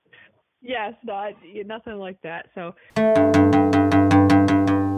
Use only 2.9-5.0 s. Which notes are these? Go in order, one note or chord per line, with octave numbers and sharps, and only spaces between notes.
A3
G2
G2
G2
G2
G2
G2
G2
G2
G2